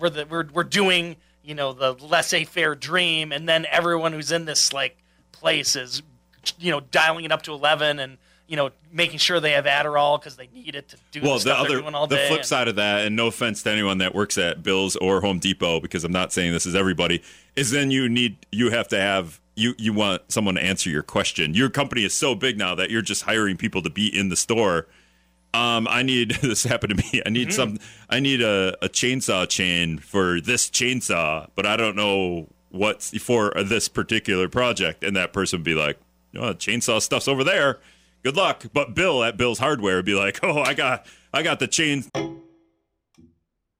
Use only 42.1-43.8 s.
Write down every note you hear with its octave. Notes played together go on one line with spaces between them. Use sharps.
C3 E4 G#4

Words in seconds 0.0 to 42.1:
We're the, we're we're doing you know the laissez-faire dream, and then everyone who's in this like place is you know dialing it up to eleven and. You know, making sure they have Adderall because they need it to do Well, the other, the flip and- side of that, and no offense to anyone that works at Bill's or Home Depot, because I'm not saying this is everybody, is then you need you have to have you you want someone to answer your question. Your company is so big now that you're just hiring people to be in the store. Um, I need this happened to me. I need some. I need a, a chainsaw chain for this chainsaw, but I don't know what's for this particular project. And that person would be like, "Oh, chainsaw stuff's over there." Good luck. But Bill at Bill's Hardware would be like, oh, I got I got the chain